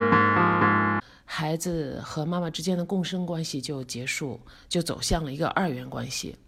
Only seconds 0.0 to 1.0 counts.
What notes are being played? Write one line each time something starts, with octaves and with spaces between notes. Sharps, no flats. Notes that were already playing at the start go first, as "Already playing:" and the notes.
Already playing: G#2 A#3
G#2
F3
G#2